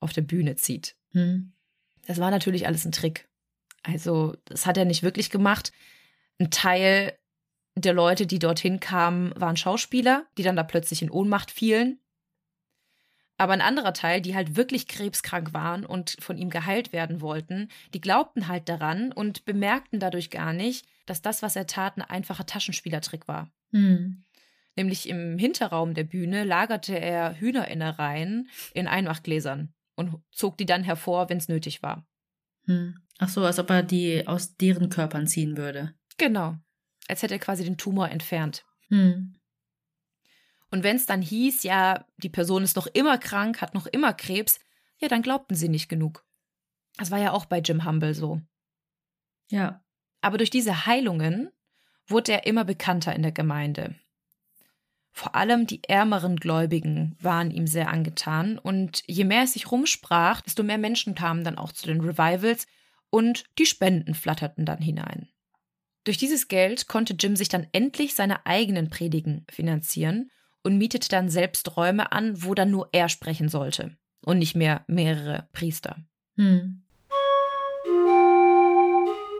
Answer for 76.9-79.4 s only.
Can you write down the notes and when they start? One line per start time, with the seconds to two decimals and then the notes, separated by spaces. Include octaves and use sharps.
77.11 C#5 C#6
77.85 F4 G#4
78.06 G5
79.05 G#4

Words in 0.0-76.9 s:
auf der Bühne zieht. Hm. Das war natürlich alles ein Trick. Also, das hat er nicht wirklich gemacht. Ein Teil der Leute, die dorthin kamen, waren Schauspieler, die dann da plötzlich in Ohnmacht fielen. Aber ein anderer Teil, die halt wirklich krebskrank waren und von ihm geheilt werden wollten, die glaubten halt daran und bemerkten dadurch gar nicht, dass das, was er tat, ein einfacher Taschenspielertrick war. Hm. Nämlich im Hinterraum der Bühne lagerte er Hühnerinnereien in Einmachgläsern und zog die dann hervor, wenn es nötig war. Hm. Ach so, als ob er die aus deren Körpern ziehen würde. Genau. Als hätte er quasi den Tumor entfernt. Hm. Und wenn es dann hieß, ja, die Person ist noch immer krank, hat noch immer Krebs, ja, dann glaubten sie nicht genug. Das war ja auch bei Jim Humble so. Ja. Aber durch diese Heilungen wurde er immer bekannter in der Gemeinde. Vor allem die ärmeren Gläubigen waren ihm sehr angetan und je mehr es sich rumsprach, desto mehr Menschen kamen dann auch zu den Revivals und die Spenden flatterten dann hinein. Durch dieses Geld konnte Jim sich dann endlich seine eigenen Predigen finanzieren und mietete dann selbst Räume an, wo dann nur er sprechen sollte und nicht mehr mehrere Priester. Hm.